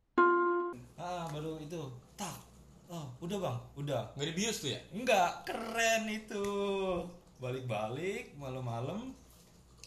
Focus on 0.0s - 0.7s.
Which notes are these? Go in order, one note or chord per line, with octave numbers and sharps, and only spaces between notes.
F4